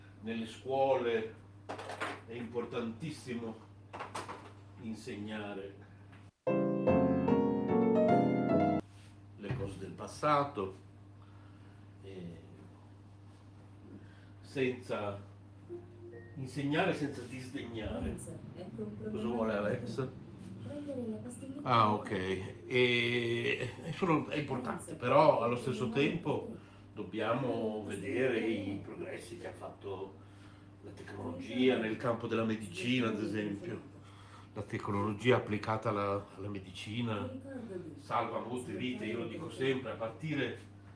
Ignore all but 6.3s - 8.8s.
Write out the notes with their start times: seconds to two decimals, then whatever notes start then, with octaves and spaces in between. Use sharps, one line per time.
6.47 C#3 E3 G3 C5
6.87 F2 C#3 F#3 A3 C5
7.28 B2 G#3 C#4 A#4
7.68 A#2 F#3 A#3 C#4 A4
7.82 A4
7.95 D#5
8.08 C3 F3 G#3 B3 D4 F5
8.49 F#2 D#3 G#3 B3 E5
8.60 F5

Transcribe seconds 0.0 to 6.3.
nelle scuole, è importantissimo insegnare